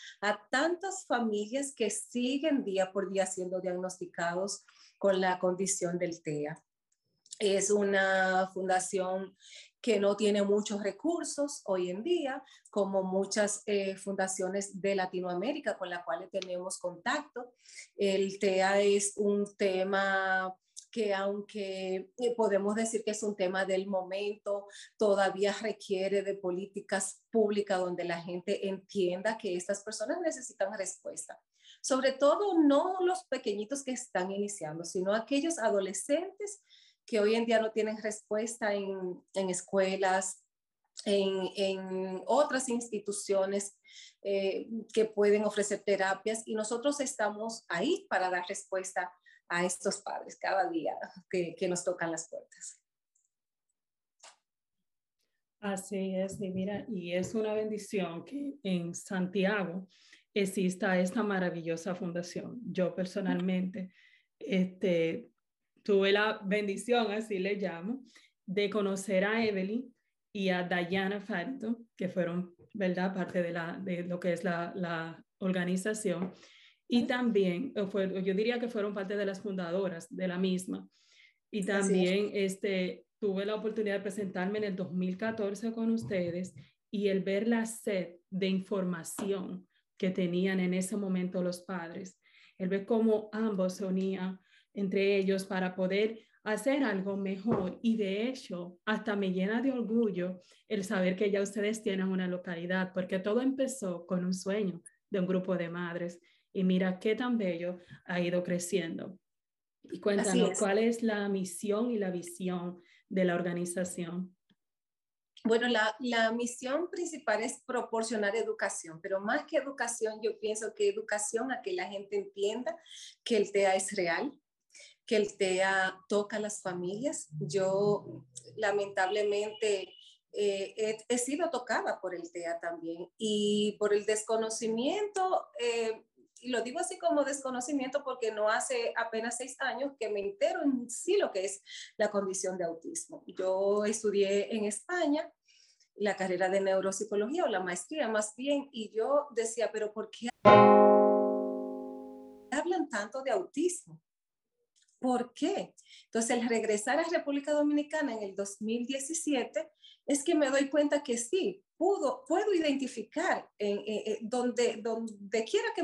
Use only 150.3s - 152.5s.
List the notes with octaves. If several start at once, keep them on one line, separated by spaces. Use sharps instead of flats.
G#3 C4 F#4